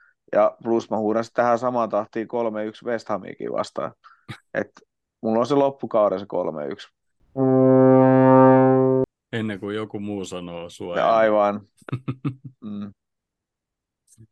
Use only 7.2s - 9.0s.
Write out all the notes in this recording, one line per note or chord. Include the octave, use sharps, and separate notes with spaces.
C3